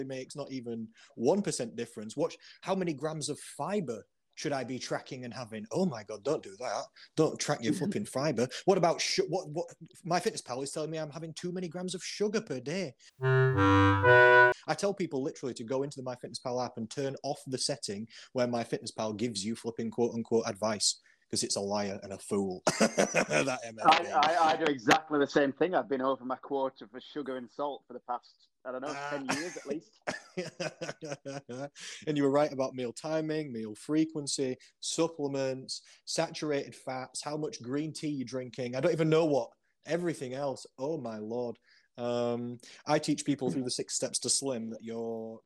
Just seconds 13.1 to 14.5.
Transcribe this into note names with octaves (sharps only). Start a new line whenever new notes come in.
C3
G2
B2 B4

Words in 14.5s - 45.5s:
I tell people literally to go into the MyFitnessPal app and turn off the setting where MyFitnessPal gives you flipping quote unquote advice because it's a liar and a fool. that I, I, I do exactly the same thing. I've been over my quota for sugar and salt for the past, I don't know, Ah. 10 years at least. and you were right about meal timing, meal frequency, supplements, saturated fats, how much green tea you're drinking. I don't even know what. Everything else. Oh my lord. Um, I teach people through the six steps to slim that your